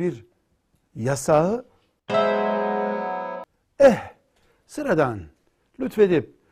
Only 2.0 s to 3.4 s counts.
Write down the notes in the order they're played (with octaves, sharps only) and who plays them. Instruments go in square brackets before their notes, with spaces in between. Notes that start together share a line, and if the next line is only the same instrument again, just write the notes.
[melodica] F#3 B3 E4 [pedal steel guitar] G#3 [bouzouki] C5 E5